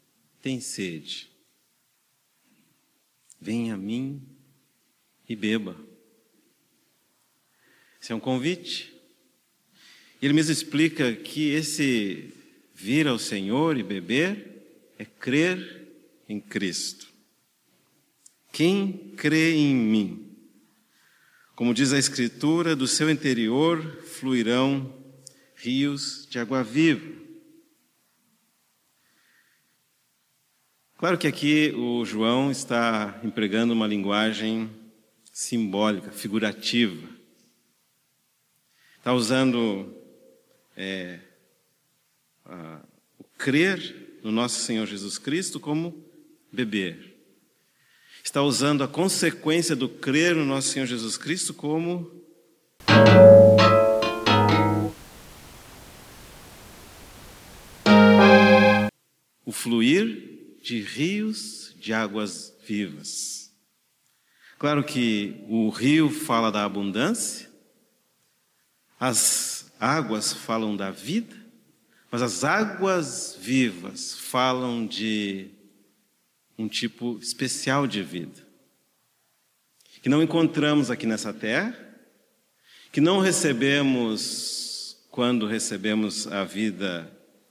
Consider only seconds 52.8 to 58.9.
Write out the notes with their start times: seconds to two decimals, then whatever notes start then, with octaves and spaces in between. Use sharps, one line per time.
52.88 A2 D#3 G3 G#3 A#3
53.06 G#2 F#3 A3
53.58 E4 F4 A4 C#5 D#5 E5
54.02 F4
54.26 G#2 B3 G#4 A#4 E5
54.49 E3 D#4
57.86 G#2 A#4
58.19 G3 C5 G5 G#5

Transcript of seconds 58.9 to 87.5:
o fluir de rios de águas vivas. Claro que o rio fala da abundância, as águas falam da vida, mas as águas vivas falam de um tipo especial de vida, que não encontramos aqui nessa terra, que não recebemos quando recebemos a vida